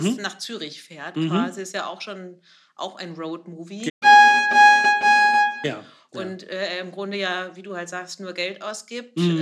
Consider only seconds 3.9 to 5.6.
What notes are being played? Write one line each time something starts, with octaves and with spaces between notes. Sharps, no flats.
G#5
G#5
G#5